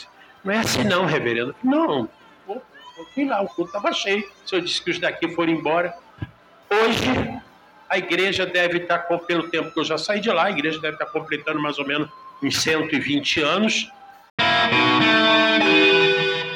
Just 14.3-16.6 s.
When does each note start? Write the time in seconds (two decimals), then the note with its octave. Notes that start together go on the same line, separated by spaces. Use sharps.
14.39 A#3 E4
14.72 B2 D#4
15.01 A3
15.61 G4 B4 G#5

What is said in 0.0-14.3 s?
assim, não é assim não, reverendo. Não, eu fui lá, o culto estava cheio. O senhor disse que os daqui foram embora. Hoje a igreja deve estar, pelo tempo que eu já saí de lá, a igreja deve estar completando mais ou menos uns 120 anos.